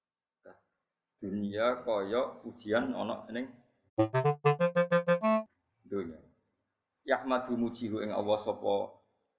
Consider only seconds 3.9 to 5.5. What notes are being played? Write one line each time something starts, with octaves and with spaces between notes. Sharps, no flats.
A2
C3
D3
D3
F3
F3
F3
F3
A3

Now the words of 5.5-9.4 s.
dunia. Yahmadu mujihu ing Allah sapa